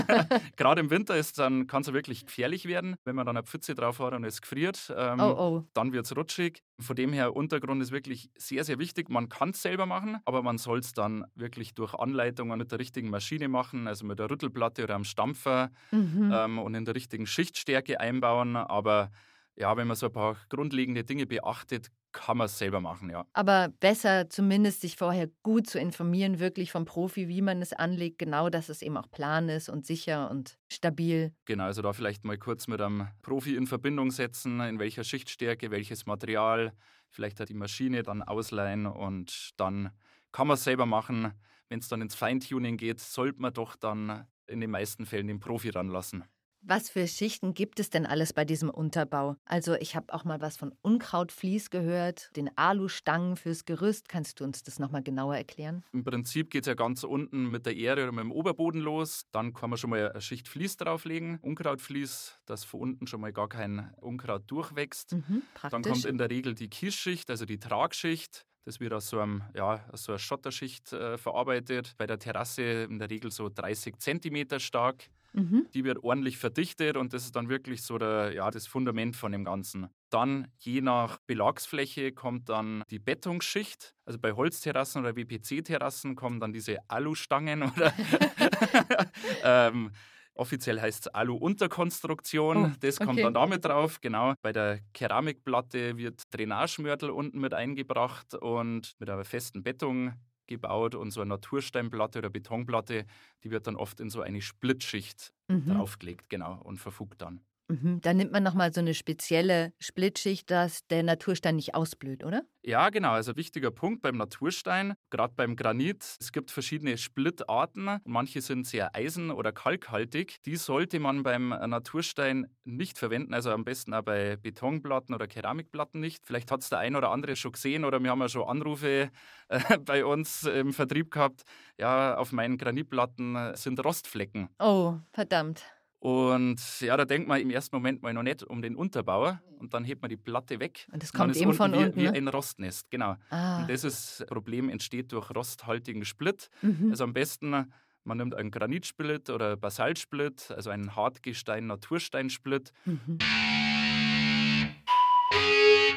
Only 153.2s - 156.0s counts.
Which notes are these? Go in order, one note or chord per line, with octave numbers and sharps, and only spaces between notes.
D2
B5
F#2 C#4 G#4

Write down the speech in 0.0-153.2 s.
Gerade im Winter ist dann kann es wirklich gefährlich werden, wenn man dann eine Pfütze drauf hat und es gefriert. Ähm, oh, oh. Dann wird es rutschig. Von dem her, Untergrund ist wirklich sehr, sehr wichtig. Man kann es selber machen, aber man soll es dann wirklich durch Anleitungen mit der richtigen Maschine machen, also mit der Rüttelplatte oder am Stampfer mhm. ähm, und in der richtigen Schichtstärke einbauen. Aber ja, wenn man so ein paar grundlegende Dinge beachtet, kann man es selber machen, ja. Aber besser zumindest sich vorher gut zu informieren, wirklich vom Profi, wie man es anlegt, genau, dass es eben auch plan ist und sicher und stabil. Genau, also da vielleicht mal kurz mit einem Profi in Verbindung setzen, in welcher Schichtstärke, welches Material, vielleicht hat die Maschine dann ausleihen und dann kann man es selber machen. Wenn es dann ins Feintuning geht, sollte man doch dann in den meisten Fällen den Profi ranlassen. Was für Schichten gibt es denn alles bei diesem Unterbau? Also ich habe auch mal was von Unkrautvlies gehört, den Alustangen fürs Gerüst. Kannst du uns das nochmal genauer erklären? Im Prinzip geht es ja ganz unten mit der Erde oder mit dem Oberboden los. Dann kann man schon mal eine Schicht Vlies drauflegen, Unkrautvlies, dass von unten schon mal gar kein Unkraut durchwächst. Mhm, Dann kommt in der Regel die Kiesschicht, also die Tragschicht. Das wird aus so, einem, ja, aus so einer Schotterschicht äh, verarbeitet. Bei der Terrasse in der Regel so 30 Zentimeter stark. Mhm. Die wird ordentlich verdichtet und das ist dann wirklich so der, ja, das Fundament von dem Ganzen. Dann je nach Belagsfläche kommt dann die Bettungsschicht. Also bei Holzterrassen oder WPC-Terrassen kommen dann diese Alustangen oder ähm, Offiziell heißt es Alu-Unterkonstruktion. Oh, das kommt okay. dann damit drauf. Genau. Bei der Keramikplatte wird Drainagemörtel unten mit eingebracht und mit einer festen Bettung gebaut und so eine Natursteinplatte oder Betonplatte, die wird dann oft in so eine Splitschicht mhm. draufgelegt, genau, und verfugt dann. Mhm. Dann nimmt man nochmal so eine spezielle Splitschicht, dass der Naturstein nicht ausblüht, oder? Ja, genau. Also wichtiger Punkt beim Naturstein, gerade beim Granit. Es gibt verschiedene Splittarten. Manche sind sehr eisen- oder kalkhaltig. Die sollte man beim Naturstein nicht verwenden. Also am besten auch bei Betonplatten oder Keramikplatten nicht. Vielleicht hat es der ein oder andere schon gesehen oder wir haben ja schon Anrufe äh, bei uns im Vertrieb gehabt. Ja, auf meinen Granitplatten sind Rostflecken. Oh, verdammt. Und ja, da denkt man im ersten Moment mal noch nicht um den Unterbauer und dann hebt man die Platte weg. Und das kommt eben von wie, unten. Wie ne? ein Rostnest, genau. Ah. Und das ist, Problem entsteht durch rosthaltigen Split. Mhm. Also am besten, man nimmt einen Granitsplit oder Basaltsplit, also einen Hartgestein-Natursteinsplit mhm.